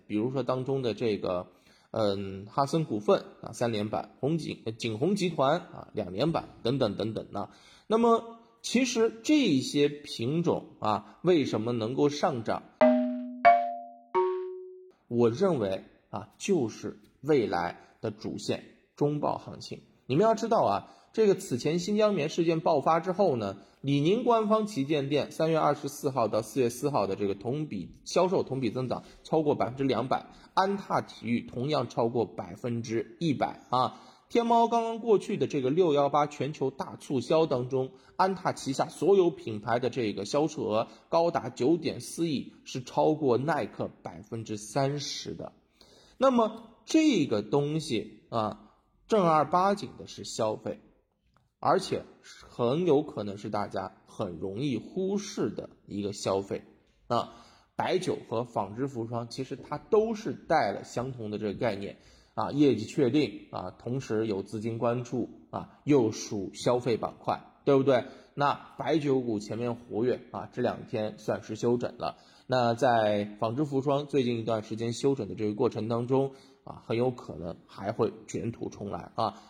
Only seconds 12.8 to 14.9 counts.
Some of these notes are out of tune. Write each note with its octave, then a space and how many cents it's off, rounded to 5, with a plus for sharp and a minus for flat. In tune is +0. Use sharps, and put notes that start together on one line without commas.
B3 +5 D#5 +0
D5 +0 F5 -5
F#4 +0 A#5 +0